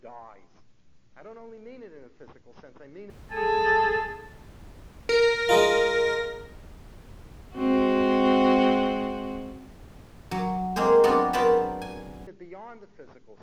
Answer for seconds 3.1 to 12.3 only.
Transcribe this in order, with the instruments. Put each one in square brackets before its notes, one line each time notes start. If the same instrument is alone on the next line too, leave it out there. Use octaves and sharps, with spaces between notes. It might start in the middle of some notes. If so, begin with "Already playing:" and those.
[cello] G#4 A4
[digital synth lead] A#4
[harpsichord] G#3 D#4 F4
[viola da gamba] G#3 C4 F#4
[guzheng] F#3
G#3 A#3 C4 G#4 C5
F#3 B3 C4 D4 F4 F#4
F#3 B3 A#4 C5 A5 B5
G#5